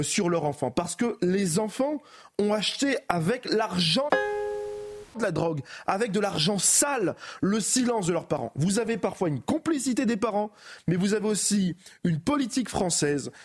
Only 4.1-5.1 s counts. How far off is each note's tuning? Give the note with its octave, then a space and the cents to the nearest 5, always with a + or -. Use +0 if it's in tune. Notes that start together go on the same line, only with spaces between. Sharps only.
G#4 +0 C5 +0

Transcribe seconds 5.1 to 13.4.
de la drogue, avec de l'argent sale, le silence de leurs parents. Vous avez parfois une complicité des parents, mais vous avez aussi une politique française